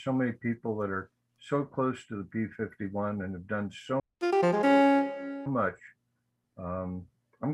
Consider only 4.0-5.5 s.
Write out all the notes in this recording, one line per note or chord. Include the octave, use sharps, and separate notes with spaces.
F4
G4
F3
G#3
C#4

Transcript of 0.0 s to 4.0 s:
so many people that are so close to the P 51 and have done so